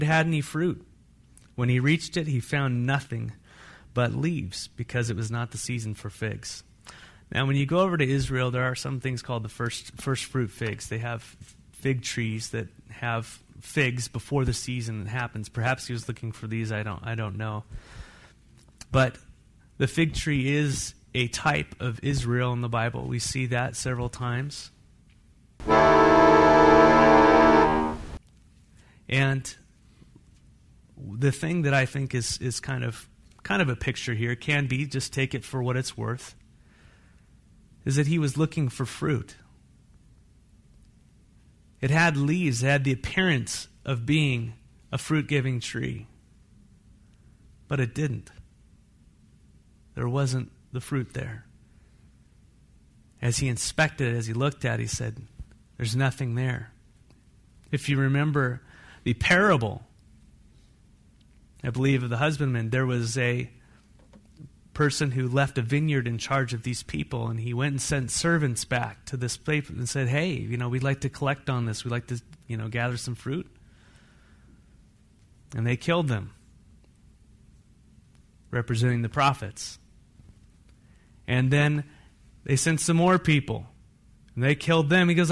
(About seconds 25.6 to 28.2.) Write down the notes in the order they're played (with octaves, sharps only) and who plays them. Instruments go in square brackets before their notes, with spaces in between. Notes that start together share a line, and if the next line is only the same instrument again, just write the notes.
[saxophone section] D#2 [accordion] E4 A4